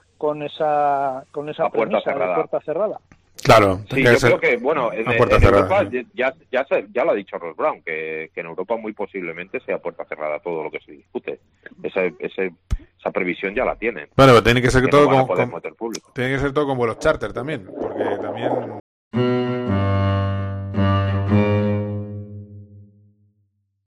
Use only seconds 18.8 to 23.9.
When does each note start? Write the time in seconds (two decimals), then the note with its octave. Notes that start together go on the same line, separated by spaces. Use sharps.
19.15 B2
19.68 G2
20.74 G2
21.28 G#2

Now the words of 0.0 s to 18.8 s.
con esa con esa A puerta premisa de cerrada. puerta cerrada. Claro, Sí, yo creo que, bueno, en, puerta en cerrada, Europa ya, ya, ya lo ha dicho Ross Brown, que, que en Europa muy posiblemente sea puerta cerrada todo lo que se discute. Ese, ese, esa previsión ya la tienen. Bueno, pero tiene que ser Que todo no con, con- público. tiene que ser todo con vuelos charter también, porque también,